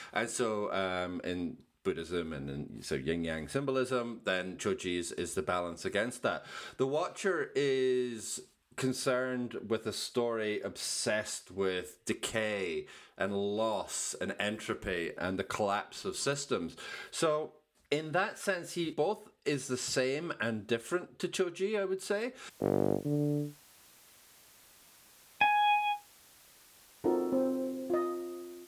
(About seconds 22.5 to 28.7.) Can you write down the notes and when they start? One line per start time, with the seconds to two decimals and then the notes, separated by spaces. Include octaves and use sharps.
22.60 G1
23.05 D3
25.41 G#5
27.04 C4 D#4 F4 F#4 A4 A#4
27.32 C4
27.90 F4 D#5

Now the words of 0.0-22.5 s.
And so, um, in Buddhism and in so yin yang symbolism, then Cho-Je is the balance against that. The Watcher is concerned with a story obsessed with decay and loss and entropy and the collapse of systems. So, in that sense, he both is the same and different to Cho-Je, I would say.